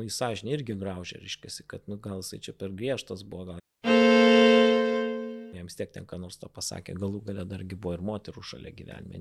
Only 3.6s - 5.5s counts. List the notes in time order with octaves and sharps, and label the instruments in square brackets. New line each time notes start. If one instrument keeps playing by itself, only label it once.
[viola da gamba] A#3 A4 C5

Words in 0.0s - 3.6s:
Nu, jis sąžinė irgi graužia, reiškia, kad, nu, gal jisai čia per griežtas buvo, gal